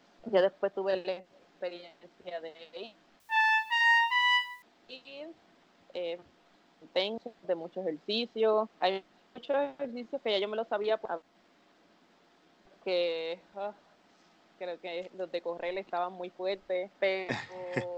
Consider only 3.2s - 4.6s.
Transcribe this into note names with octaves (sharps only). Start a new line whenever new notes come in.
A5
A#5
B5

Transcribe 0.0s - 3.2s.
Ya después tuve la experiencia de